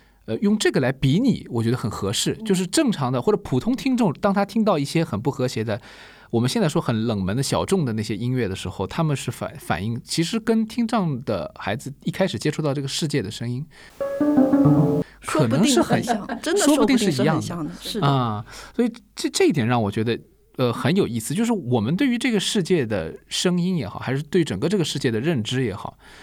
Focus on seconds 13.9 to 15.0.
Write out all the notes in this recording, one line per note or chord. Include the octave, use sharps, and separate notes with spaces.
C#5
D4
C4
C#4
D3
E3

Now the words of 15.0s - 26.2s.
可能是很像， 真的说不定是一样的，是的啊。所以这这一点让我觉得呃很有意思，就是我们对于这个世界的声音也好，还是对整个这个世界的认知也好，